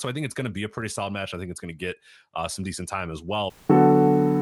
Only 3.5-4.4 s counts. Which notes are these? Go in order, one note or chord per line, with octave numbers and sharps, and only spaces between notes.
D3 F#3 B3 F#4 A4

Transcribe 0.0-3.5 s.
So I think it's going to be a pretty solid match. I think it's going to get uh, some decent time as well.